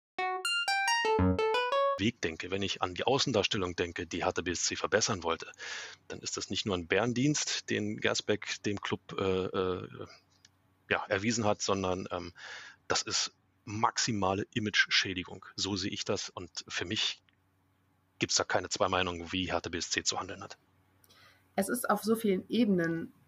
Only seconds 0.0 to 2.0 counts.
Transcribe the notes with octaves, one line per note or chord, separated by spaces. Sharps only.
F#4
F6
G5
A#5
A4
F#2
A4
B4
C#5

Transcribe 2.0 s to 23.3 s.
Weg denke, wenn ich an die Außendarstellung denke, die Hertha BSC verbessern wollte, dann ist das nicht nur ein Bärendienst, den Gersbeck dem Club äh, äh, ja, erwiesen hat, sondern ähm, das ist maximale Image-Schädigung. So sehe ich das. Und für mich gibt es da keine zwei Meinungen, wie Hertha BSC zu handeln hat. Es ist auf so vielen Ebenen